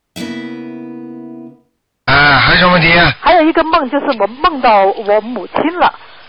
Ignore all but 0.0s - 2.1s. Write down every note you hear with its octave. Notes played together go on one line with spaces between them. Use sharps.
C#3 A#3 B3 E4 E5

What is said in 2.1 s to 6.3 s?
哎，还有什么问题？还有一个梦，就是我梦到我母亲了，